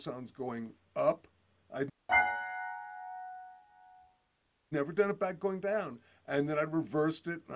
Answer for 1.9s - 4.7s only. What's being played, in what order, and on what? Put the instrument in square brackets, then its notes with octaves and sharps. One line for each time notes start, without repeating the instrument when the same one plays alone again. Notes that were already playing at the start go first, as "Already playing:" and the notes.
[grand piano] F#5 G#5 A#5 F#6 C7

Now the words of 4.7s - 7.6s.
never done it back going down. And then I reversed it and